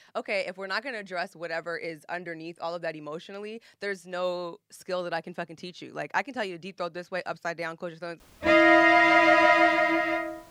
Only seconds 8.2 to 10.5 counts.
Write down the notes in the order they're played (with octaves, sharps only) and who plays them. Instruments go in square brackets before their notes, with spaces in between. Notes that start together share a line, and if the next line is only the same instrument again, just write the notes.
[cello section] E4 D#5 F5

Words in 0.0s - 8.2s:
Okay, if we're not going to address whatever is underneath all of that emotionally, there's no skill that I can fucking teach you. Like I can tell you to deep throat this way, upside down, close your thumbs,